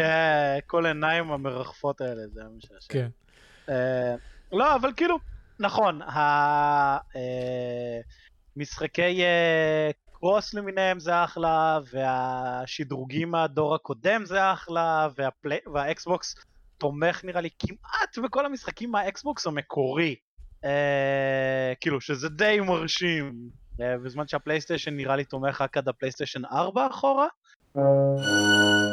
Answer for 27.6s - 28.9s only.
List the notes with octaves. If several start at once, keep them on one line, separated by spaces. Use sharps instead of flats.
C#3
G#2 F#6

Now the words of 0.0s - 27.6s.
כן, כל העיניים המרחפות האלה, זה היה משעשע. כן. Uh, לא, אבל כאילו, נכון, המשחקי uh, קרוס למיניהם זה אחלה, והשדרוגים מהדור הקודם זה אחלה, והאקסבוקס תומך נראה לי כמעט בכל המשחקים מהאקסבוקס המקורי. Uh, כאילו שזה די מרשים. אה, בזמן שה PlayStation נראה לי תומך רק עד ה PlayStation 4 אחורה.